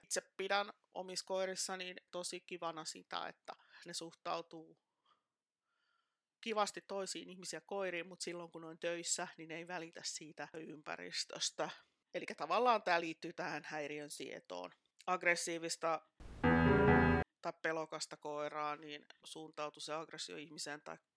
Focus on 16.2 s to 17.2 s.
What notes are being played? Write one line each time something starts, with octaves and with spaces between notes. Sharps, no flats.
E2
C#3 G3
E2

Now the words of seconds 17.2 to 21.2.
tai pelokasta koiraa, niin suuntautuu se aggressio ihmiseen tai,